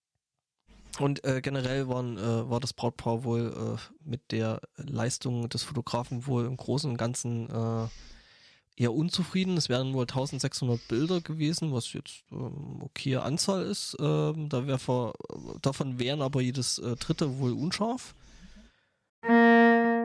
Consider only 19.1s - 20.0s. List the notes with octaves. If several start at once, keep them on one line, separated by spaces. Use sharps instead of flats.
A#3